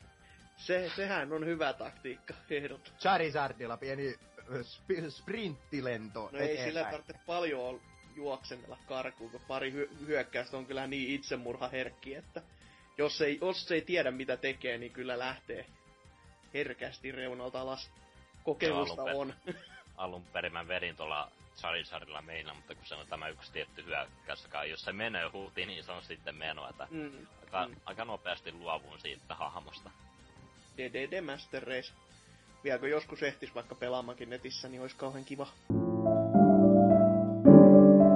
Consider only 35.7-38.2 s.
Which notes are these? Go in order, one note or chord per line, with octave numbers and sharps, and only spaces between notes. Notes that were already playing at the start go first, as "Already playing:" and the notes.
Already playing: A2 F3 C#4
E5
A2 G3 D4 F5
E5
D5
F5
E5
D3 G3 C#4 D5
D5
E5